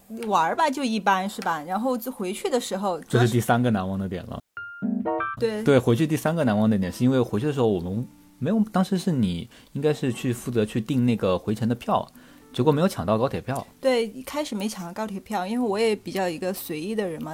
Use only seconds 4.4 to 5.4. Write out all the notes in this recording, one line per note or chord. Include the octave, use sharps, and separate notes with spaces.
F6
G3 A3 B3
E4 A#4 D#5 F#5 A#5 C#6
D6 E6 G6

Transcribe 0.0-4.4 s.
玩吧就一般是吧？然后就回去的时候，这是第三个难忘的点了。